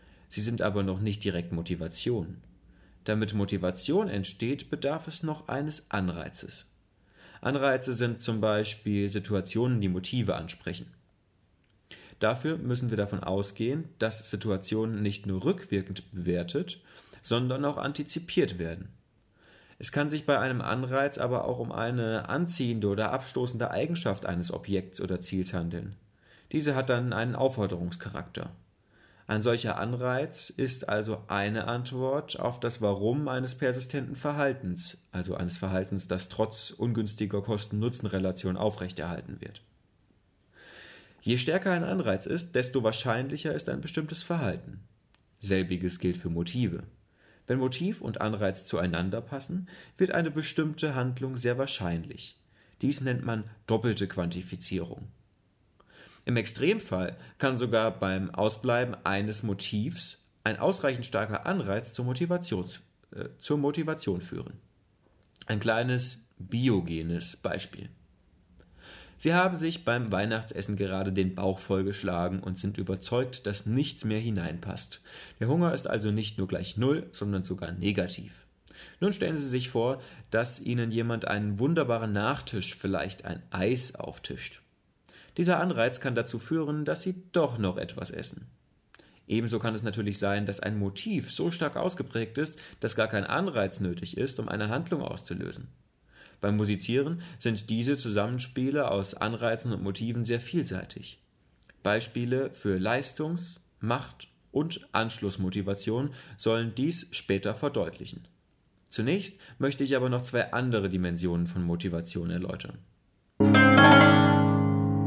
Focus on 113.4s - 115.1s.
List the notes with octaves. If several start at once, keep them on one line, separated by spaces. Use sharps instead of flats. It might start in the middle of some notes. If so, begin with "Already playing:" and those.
Already playing: G#2 C#3
C4
D#3 C#4
D4
C#4
D4